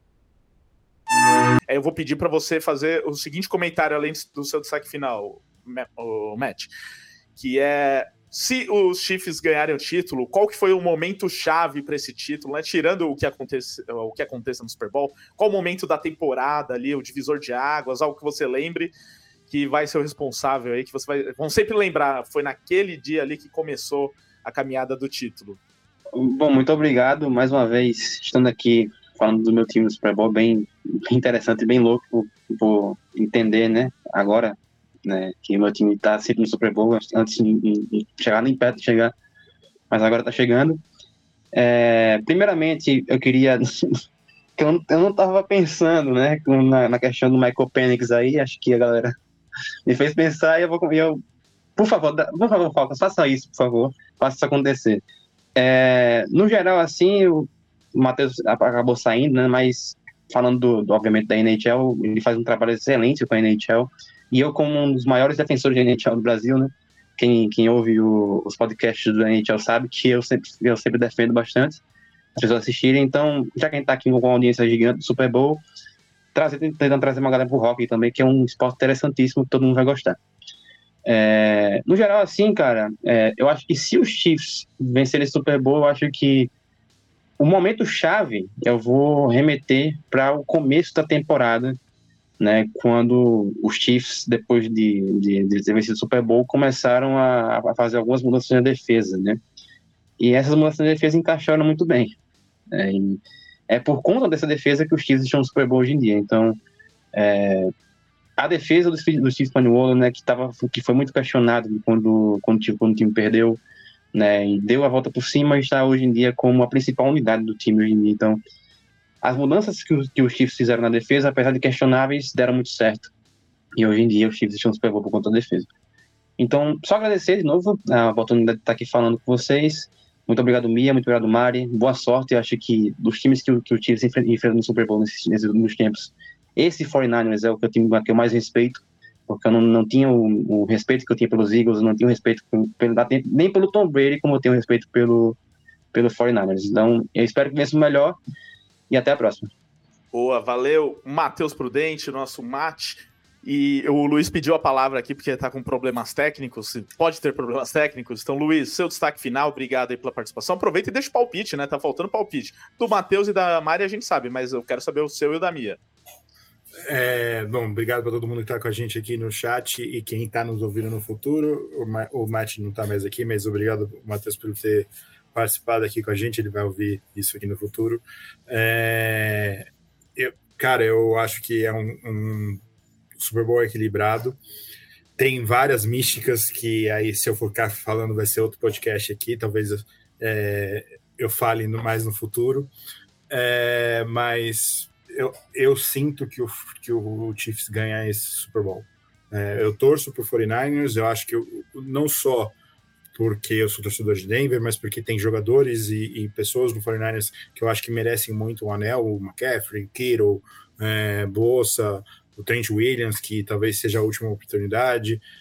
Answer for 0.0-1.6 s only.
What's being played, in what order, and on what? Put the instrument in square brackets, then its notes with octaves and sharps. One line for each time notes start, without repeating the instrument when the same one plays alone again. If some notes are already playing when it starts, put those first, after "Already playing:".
[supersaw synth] B2 D#4 [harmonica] A5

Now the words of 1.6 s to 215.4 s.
Eu vou pedir para você fazer o seguinte comentário além do seu destaque final, o Matt, que é se os Chiefs ganharem o título, qual que foi o momento chave para esse título, né? Tirando o que acontece, o que aconteça no Super Bowl, qual o momento da temporada ali, o divisor de águas, algo que você lembre que vai ser o responsável aí, que você vai, vão sempre lembrar, foi naquele dia ali que começou a caminhada do título. Bom, muito obrigado mais uma vez estando aqui falando do meu time no Super Bowl, bem, interessante, bem louco por entender, né? Agora né? Que meu time tá sempre no Super Bowl antes de, chegar nem perto de chegar, mas agora tá chegando. É, primeiramente, eu queria. que eu, eu não tava pensando, né, na, na, questão do Michael Penix aí, acho que a galera me fez pensar e eu vou. Eu, por favor, por favor, Falcons, faça isso, por favor, faça isso acontecer. É, no geral, assim, o Matheus acabou saindo, né, mas falando, do, do, obviamente, da NHL, ele faz um trabalho excelente com a NHL. E eu, como um dos maiores defensores de NHL no Brasil, né? quem, quem ouve o, os podcasts do NHL sabe que eu sempre, eu sempre defendo bastante as pessoas assistirem. Então, já que a gente tá aqui com uma audiência gigante do Super Bowl, trazer, tentando trazer uma galera pro hockey também, que é um esporte interessantíssimo todo mundo vai gostar. É, no geral, assim, cara, é, eu acho que se os Chiefs vencerem esse Super Bowl, eu acho que o momento chave eu vou remeter para o começo da temporada, né, quando os Chiefs, depois de, de, de ter vencido o Super Bowl, começaram a, a, fazer algumas mudanças na defesa, né, e essas mudanças na defesa encaixaram muito bem. É, é por conta dessa defesa que os Chiefs estão no Super Bowl hoje em dia, então é, a defesa do, do Steve Spaniolo, né, que, tava, que foi muito questionado quando, quando, quando o time perdeu, né, e deu a volta por cima está hoje em dia como a principal unidade do time hoje em dia. Então, as mudanças que, que os Chiefs fizeram na defesa, apesar de questionáveis, deram muito certo. E hoje em dia os Chiefs estão Super Bowl por conta da defesa. Então, só agradecer de novo a oportunidade de estar aqui falando com vocês. Muito obrigado, Mia. Muito obrigado, Mari. Boa sorte. Eu acho que dos times que, que o Chiefs enfrentou no Super Bowl nesses, nesses últimos tempos, esse 49ers é o que eu, tenho, que eu mais respeito, porque eu não, não tinha o, o, respeito que eu tinha pelos Eagles, não tinha o respeito pelo, nem pelo Tom Brady, como eu tenho respeito pelo, pelo 49ers. Então, eu espero que vença o melhor e até a próxima. Boa, valeu. Matheus Prudente, nosso mate. E o Luiz pediu a palavra aqui porque está com problemas técnicos, pode ter problemas técnicos. Então, Luiz, seu destaque final, obrigado aí pela participação. Aproveita e deixa o palpite, né? Tá faltando palpite. Do Matheus e da Mari a gente sabe, mas eu quero saber o seu e o da Mia. É, bom, obrigado para todo mundo que está com a gente aqui no chat e quem está nos ouvindo no futuro. O, Ma o Matt não está mais aqui, mas obrigado, Matheus, por ter participado aqui com a gente. Ele vai ouvir isso aqui no futuro. É, eu, cara, eu acho que é um, um Super Bowl equilibrado. Tem várias místicas que aí, se eu for ficar falando, vai ser outro podcast aqui. Talvez é, eu fale mais no futuro. É, mas eu, eu sinto que o, que o Chiefs ganha esse Super Bowl. É, eu torço por 49ers, eu acho que eu, não só porque eu sou torcedor de Denver, mas porque tem jogadores e, e pessoas no 49ers que eu acho que merecem muito o anel, o McCaffrey, Kittle, é, Bossa, o Trent Williams, que talvez seja a última oportunidade.